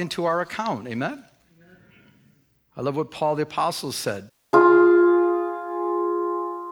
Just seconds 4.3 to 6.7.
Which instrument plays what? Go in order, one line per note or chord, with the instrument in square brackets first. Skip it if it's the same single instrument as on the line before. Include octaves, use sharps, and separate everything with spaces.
[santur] F4 G#4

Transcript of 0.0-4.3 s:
into our account. Amen? Amen. I love what Paul the Apostle said,